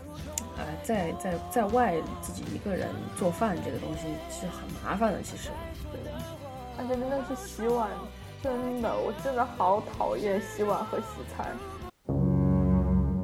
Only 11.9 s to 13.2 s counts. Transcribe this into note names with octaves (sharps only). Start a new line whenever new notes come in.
C#2 F#2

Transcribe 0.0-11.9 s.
呃，在在在外自己一个人做饭这个东西是很麻烦的，其实。对。而且真的是洗碗，真的，我真的好讨厌洗碗和洗菜。